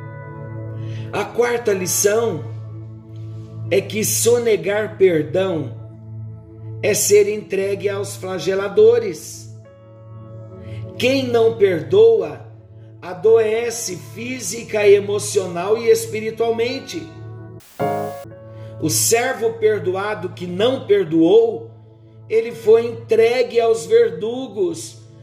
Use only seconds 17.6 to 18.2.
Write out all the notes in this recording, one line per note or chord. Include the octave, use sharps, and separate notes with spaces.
G#2 D#3 G#3 C#5 F5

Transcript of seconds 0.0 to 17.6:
A quarta lição é que sonegar perdão é ser entregue aos flageladores. Quem não perdoa adoece física, emocional e espiritualmente.